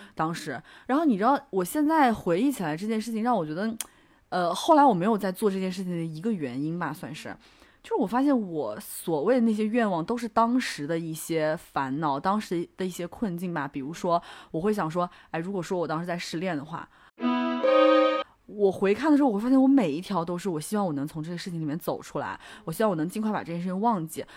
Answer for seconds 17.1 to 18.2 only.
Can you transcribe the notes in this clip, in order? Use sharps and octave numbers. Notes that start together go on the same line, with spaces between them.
B3 E4
D#4 C5 C#5 G5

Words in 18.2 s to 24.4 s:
我回看的时候，我会发现我每一条都是我希望我能从这个事情里面走出来，我希望我能尽快把这件事情忘记。